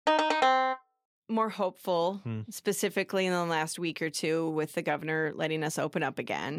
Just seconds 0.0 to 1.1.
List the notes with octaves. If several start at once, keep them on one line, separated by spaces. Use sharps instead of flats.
D#4
D#4
D#4
C4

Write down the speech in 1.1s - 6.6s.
more hopeful, Hmm. specifically in the last week or two with the governor letting us open up again